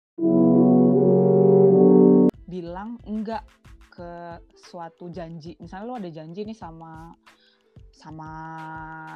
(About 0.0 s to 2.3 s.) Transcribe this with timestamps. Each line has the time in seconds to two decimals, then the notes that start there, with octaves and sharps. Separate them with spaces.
0.18 C#3 F#3 B3 E4
0.55 F#4
0.92 C#3 F#3 A#3 G4
1.66 D3 F#3 B3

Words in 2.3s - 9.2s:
bilang enggak ke suatu janji misalnya lu ada janji nih sama sama